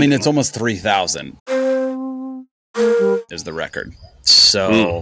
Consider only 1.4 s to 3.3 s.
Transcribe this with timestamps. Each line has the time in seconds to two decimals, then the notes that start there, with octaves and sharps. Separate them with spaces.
1.48 C4 C5
2.76 A3 A#4
2.98 G3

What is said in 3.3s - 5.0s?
is the record. So